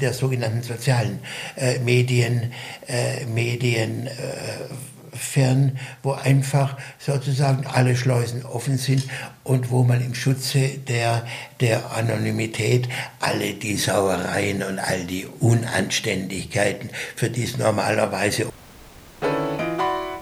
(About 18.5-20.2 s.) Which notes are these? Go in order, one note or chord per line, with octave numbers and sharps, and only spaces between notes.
D3 D#3 C#4 E4 A4 B4
E3 F4 D#5 D7
E4 F#4 D5 F#5 B5 C6